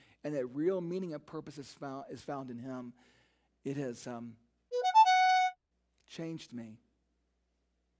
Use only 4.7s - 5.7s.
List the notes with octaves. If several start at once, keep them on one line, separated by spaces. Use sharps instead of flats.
B4
F#5
A5
F#5